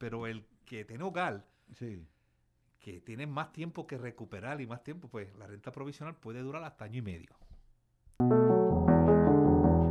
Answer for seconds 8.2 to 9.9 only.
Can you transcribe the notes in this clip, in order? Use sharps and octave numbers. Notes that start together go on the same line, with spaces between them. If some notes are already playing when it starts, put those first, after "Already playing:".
Already playing: B2
A3
F#3
E1
E2
G#3
D3
E1
E2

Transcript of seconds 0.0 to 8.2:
Pero el que tiene hogar, Sí. que tiene más tiempo que recuperar y más tiempo, pues la renta provisional puede durar hasta año y medio.